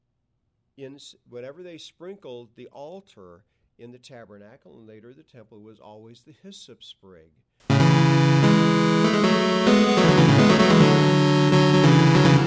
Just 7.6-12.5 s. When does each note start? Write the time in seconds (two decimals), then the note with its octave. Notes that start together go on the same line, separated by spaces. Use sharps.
7.70 A2 C#3
7.80 C#3 E3
8.42 E3 G#3
9.04 A3
9.14 G#3
9.23 F#3 A3
9.67 G#3 B3
9.87 B3
9.97 F#3 A3
10.04 E3
10.08 D3 F#3
10.18 C#3 E3
10.29 A2 C#3
10.38 G#3 B3
10.49 F#3 A3
10.60 F#3 A3
10.70 E3 G#3
10.80 D3 F#3
11.52 D3 F#3
11.74 F#3
11.84 C#3 E3
12.15 D3 F#3
12.25 C#3 E3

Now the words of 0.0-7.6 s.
in whenever they sprinkled the altar in the tabernacle and later the temple was always the hyssop sprig